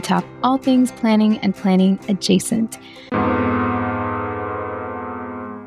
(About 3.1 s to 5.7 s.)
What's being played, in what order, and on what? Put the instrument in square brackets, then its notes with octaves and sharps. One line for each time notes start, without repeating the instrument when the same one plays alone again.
[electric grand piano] F2 G#2 B3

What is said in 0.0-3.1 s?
talk all things planning and planning adjacent.